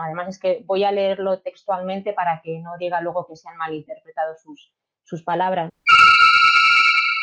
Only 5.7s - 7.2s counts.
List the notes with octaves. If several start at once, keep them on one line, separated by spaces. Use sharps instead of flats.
E6 F6 C#7 D7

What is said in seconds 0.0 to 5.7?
además es que voy a leerlo textualmente para que no diga luego que se han malinterpretado sus, sus palabras.